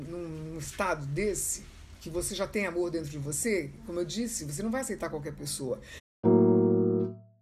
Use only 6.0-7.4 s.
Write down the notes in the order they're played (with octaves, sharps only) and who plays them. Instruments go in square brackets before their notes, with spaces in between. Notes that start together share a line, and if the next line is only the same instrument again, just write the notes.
[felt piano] A2 F#3 A#3